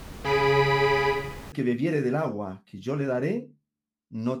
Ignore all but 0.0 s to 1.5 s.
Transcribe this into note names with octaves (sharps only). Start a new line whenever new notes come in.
C#3 G#4 B5 B6 D7 D#7